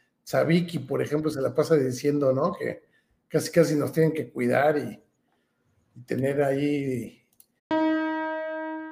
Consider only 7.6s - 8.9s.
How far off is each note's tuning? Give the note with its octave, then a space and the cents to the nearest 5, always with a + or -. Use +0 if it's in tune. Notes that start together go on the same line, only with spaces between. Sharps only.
D#4 +25